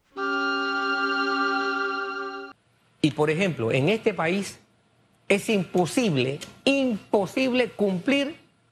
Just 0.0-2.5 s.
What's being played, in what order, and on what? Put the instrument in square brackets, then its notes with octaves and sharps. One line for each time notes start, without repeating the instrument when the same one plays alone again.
[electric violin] C#4 F6 [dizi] G4